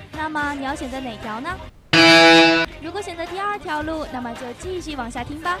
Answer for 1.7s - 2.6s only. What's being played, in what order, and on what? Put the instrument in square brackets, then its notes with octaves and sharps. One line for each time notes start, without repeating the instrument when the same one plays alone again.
[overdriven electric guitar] E3 E4